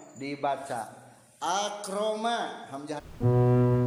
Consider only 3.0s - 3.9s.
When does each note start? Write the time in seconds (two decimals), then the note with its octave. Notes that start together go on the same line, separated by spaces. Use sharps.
3.23 B2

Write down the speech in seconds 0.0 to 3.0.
dibaca. Akroma hamzah